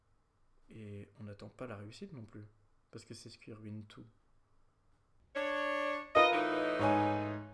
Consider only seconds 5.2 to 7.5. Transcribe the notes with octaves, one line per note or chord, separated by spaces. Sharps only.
D4 C#5
F4 A#4 B4 D#5
A2 E3 D#4
G#2 C#5 G#5